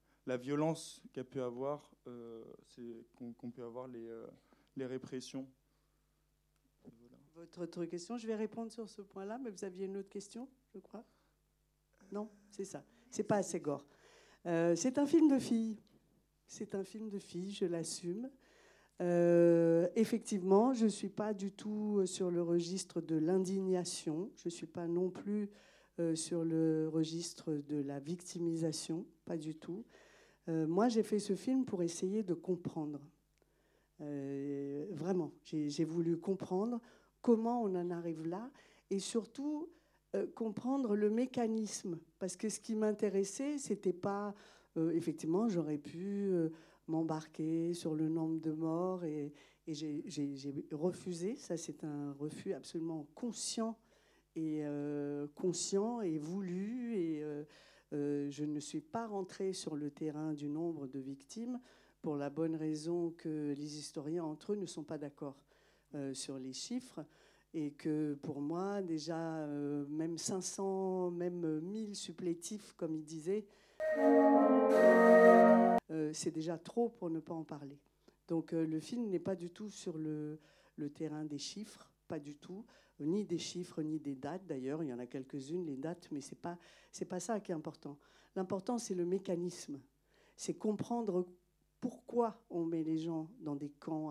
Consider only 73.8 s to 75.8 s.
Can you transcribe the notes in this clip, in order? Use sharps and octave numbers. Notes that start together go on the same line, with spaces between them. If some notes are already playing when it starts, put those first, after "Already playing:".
Already playing: D#5
A#3 C#4
A3 C4
F#3 A#3 D#5
F#3 A#3
F#5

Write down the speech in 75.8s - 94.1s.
c'est déjà trop pour ne pas en parler. Donc euh, le film n'est pas du tout sur le, terrain des chiffres, pas du tout, ni des chiffres, ni des dates. D'ailleurs, il y en a quelques-unes, les dates, mais ce n'est pas, pas ça qui est important. L'important, c'est le mécanisme. C'est comprendre pourquoi on met les gens dans des camps.